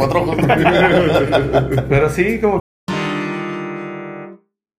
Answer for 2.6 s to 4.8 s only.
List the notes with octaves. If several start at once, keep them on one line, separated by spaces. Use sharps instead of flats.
D3 D#3 G3 F4 A#5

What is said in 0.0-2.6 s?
cuatro ojos. Pero sí, como